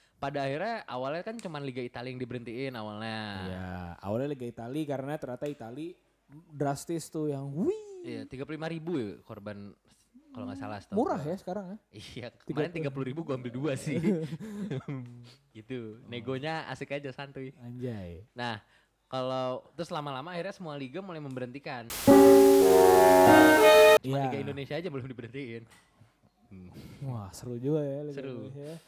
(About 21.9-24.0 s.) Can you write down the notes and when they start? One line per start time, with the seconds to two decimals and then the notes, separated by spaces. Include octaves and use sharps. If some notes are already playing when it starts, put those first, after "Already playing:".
22.07 C#4 G4
22.61 F#2
23.27 D#4 F5
23.59 A4 D#5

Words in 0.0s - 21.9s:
pada akhirnya awalnya kan cuma Liga Italia yang diberhentiin awalnya Ya, awalnya Liga Itali karena ternyata Itali drastis tuh yang wih. iya tiga puluh ribu ya korban kalau nggak salah setahu Murah ya sekarang ya. Iya, kemarin tiga puluh ribu gue ambil dua sih. gitu, negonya asik aja santuy. Anjay. Nah, kalau terus lama-lama akhirnya semua liga mulai memberhentikan.